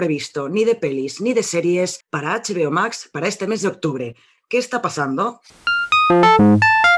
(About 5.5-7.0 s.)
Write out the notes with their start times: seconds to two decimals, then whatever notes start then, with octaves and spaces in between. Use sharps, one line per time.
5.67 F6
5.92 D#6
6.10 F3
6.23 A4
6.39 G#2
6.62 A5
6.84 F5